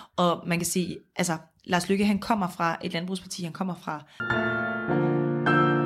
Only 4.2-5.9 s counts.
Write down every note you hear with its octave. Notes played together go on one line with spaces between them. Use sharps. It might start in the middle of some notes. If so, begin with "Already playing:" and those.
Already playing: A#2 A3 F6 A6
A#2 A3 F6 A6
D3 F3 A#3
D3 F3 A#3 E6 G6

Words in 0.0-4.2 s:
og man kan sige, altså Lars Lykke, han kommer fra et landbrugsparti, han kommer fra